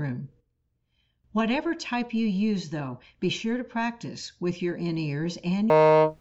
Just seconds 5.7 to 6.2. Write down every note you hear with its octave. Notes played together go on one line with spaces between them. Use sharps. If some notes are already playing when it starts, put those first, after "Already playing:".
Already playing: D#3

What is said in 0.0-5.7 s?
room. Whatever type you use, though, be sure to practice with your in ears and